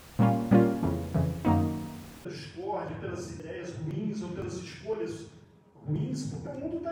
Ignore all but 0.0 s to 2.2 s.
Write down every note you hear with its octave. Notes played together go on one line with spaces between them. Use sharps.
A#2 G3 A#3 C#4 F4
A#2 G3 A#3 C#4 F4
F2 C#3 E3
F2 C#3 E3
F#2 D#3 F#3 A#3 D#4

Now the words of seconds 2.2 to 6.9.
discórdia, pelas ideias ruins ou pelas escolhas ruins, porque o mundo está